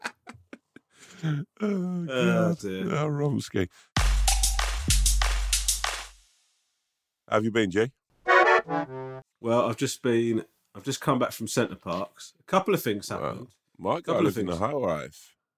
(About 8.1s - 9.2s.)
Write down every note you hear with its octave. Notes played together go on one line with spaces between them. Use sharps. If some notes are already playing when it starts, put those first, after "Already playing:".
F4 F#4 B4 C#5 D#5 F#5
F#4 A4 A#4 D5 E5 G#5
D3 E3
C3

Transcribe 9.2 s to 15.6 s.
Well, I've just been. I've just come back from Center Parcs. A couple of things happened. My guy Couple lives in the high life.